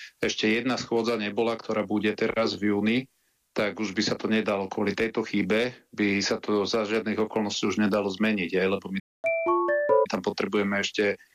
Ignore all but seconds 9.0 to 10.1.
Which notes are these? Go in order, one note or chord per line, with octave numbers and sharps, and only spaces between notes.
E5 D7
F4 A5 C#6
D5 A6
A4 C5 C#5 B5